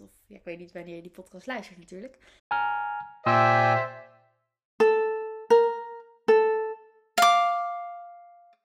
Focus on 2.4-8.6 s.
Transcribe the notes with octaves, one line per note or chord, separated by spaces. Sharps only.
G#5 A#5 F6
A#2 C5 D5 E5 G5 G#5 C6 E6
A4
A#4
A4
F5 D6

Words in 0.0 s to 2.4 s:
Of ja, ik weet niet wanneer je die podcast luistert natuurlijk.